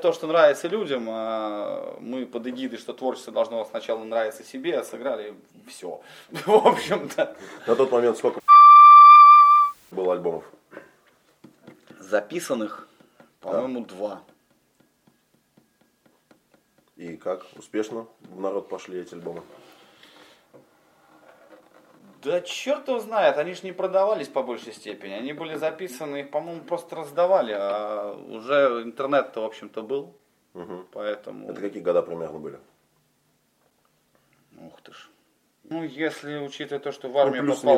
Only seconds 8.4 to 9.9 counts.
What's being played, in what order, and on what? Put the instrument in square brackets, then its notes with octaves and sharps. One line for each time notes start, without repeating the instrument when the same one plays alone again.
[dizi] D6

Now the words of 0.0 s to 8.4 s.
то, что нравится людям, а мы под эгидой, что творчество должно сначала нравиться себе, а сыграли все. В общем-то. На тот момент сколько